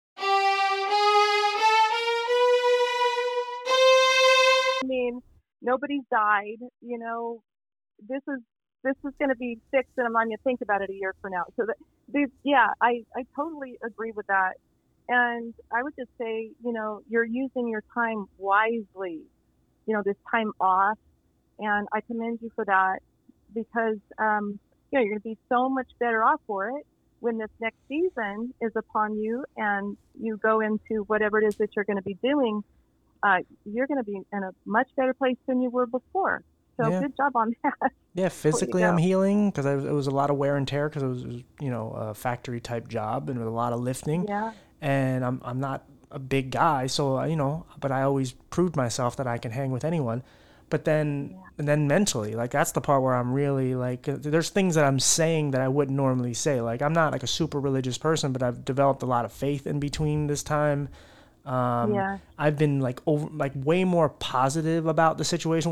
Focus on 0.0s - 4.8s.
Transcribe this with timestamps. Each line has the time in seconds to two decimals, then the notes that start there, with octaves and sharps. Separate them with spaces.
0.19 G4
0.89 G#4
1.58 A4
1.93 A#4
2.28 B4
3.67 C5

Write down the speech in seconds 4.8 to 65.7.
mean, nobody's died. You know, this is this is going to be fixed, and I'm not going to think about it a year from now. So, that, these, yeah, I I totally agree with that. And I would just say, you know, you're using your time wisely. You know, this time off, and I commend you for that because um, you know you're going to be so much better off for it when this next season is upon you and you go into whatever it is that you're going to be doing uh, you're going to be in a much better place than you were before. So Yeah. good job on that. yeah physically i'm healing because it was a lot of wear and tear because it was you know a factory type job and with a lot of lifting yeah. And i'm i'm not a big guy so uh, you know but i always proved myself that i can hang with anyone. But then and then mentally like that's the part where i'm really like uh, there's things that i'm saying that i wouldn't normally say. Like i'm not like a super religious person but i've developed a lot of faith in between this time. Um, Yeah. I've been like over like way more positive about the situation